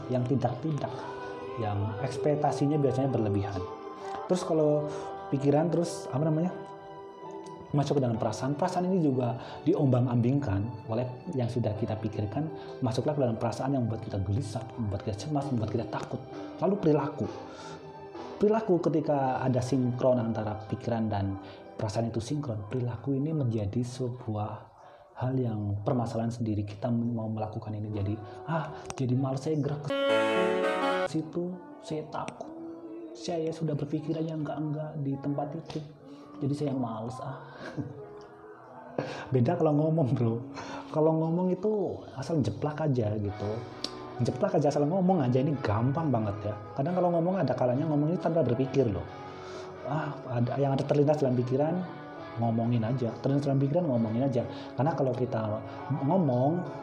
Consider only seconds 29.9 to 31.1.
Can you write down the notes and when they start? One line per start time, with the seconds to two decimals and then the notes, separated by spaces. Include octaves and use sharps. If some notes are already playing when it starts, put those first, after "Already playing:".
Already playing: C#4
30.08 A2
30.35 F#3
30.62 F#3 D#4
30.80 C#4
30.89 F#3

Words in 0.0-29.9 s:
yang tidak-tidak yang ekspektasinya biasanya berlebihan. Terus kalau pikiran terus apa namanya masuk ke dalam perasaan perasaan ini juga diombang-ambingkan oleh yang sudah kita pikirkan masuklah ke dalam perasaan yang membuat kita gelisah membuat kita cemas membuat kita takut. Lalu perilaku perilaku ketika ada sinkron antara pikiran dan perasaan itu sinkron perilaku ini menjadi sebuah hal yang permasalahan sendiri. Kita mau melakukan ini jadi ah jadi malas saya gerak ke